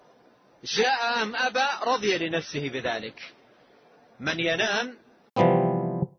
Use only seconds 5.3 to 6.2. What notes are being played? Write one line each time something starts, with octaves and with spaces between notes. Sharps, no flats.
C3 E3 F3 G3 B3 C4